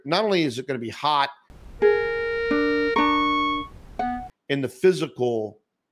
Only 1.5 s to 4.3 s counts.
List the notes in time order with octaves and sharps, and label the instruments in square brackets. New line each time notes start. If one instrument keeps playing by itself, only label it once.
[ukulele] G#4 [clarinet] A#4
[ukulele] D4
[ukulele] D4 A#4 [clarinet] C#6
[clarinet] B3 [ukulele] F#5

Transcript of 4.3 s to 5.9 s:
in the physical,